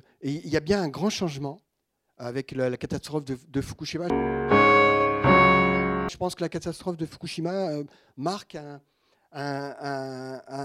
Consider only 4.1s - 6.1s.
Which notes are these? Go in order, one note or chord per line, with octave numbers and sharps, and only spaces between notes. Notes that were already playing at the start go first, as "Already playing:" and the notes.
Already playing: C#2 C#3 A#3 F#4
G#2 G#3 C#4 C#5
C#2 C#3 F#3 C#5